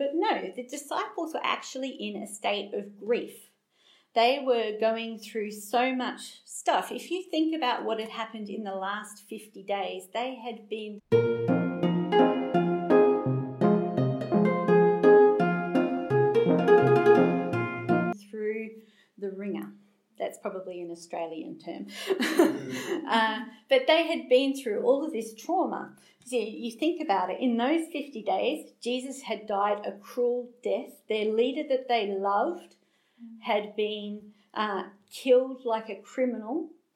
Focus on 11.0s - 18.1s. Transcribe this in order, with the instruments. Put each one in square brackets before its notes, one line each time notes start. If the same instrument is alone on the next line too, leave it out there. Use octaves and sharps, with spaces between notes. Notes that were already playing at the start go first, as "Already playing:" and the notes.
[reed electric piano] A#2 [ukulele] A#4
[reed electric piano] F3 C4 D#4 [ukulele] F4
[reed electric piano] F3 [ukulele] D#4
[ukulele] G#4
[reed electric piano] C4 D#4 [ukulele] F4
[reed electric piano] F3 [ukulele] F4
[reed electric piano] C4 D#4 [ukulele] G#4
[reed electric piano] C3
[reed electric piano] F3 G#3 F4 [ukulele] D#5
[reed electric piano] C3 [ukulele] D#5
[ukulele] D#5
[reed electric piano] F3 G#3 F4
[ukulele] C5
[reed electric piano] F3 [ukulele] G#4
[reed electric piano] C4 D#4 [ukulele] G#4
[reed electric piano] F3 [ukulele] F4
[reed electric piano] C4 D#4 [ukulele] F4
[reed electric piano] C3 [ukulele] G#4
[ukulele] A#4
[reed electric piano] F3 C4 D#4
[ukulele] F4
G#4
F4
[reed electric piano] C3 [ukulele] G#4
[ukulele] F4
G#4
[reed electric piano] F3 C4 D#4 [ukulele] F4
[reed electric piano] A#2 [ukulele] F4
[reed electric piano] F3 A#3 D#4 [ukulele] F4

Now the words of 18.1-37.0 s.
through the wringer. That's probably an Australian term. uh, but they had been through all of this trauma. So you think about it, in those 50 days, Jesus had died a cruel death. Their leader that they loved had been uh, killed like a criminal.